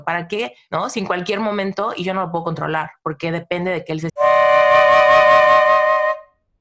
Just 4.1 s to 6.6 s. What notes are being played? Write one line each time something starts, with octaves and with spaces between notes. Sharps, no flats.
D5 D#5 F#5 C6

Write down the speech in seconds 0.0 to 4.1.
¿Para qué, no? Sin cualquier momento y yo no lo puedo controlar porque depende de que él se